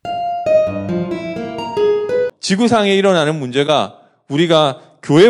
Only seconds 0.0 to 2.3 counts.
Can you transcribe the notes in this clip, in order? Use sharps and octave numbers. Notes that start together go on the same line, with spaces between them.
F5
D#5
G2
F3
E4
A#3
A#5
G#4
B4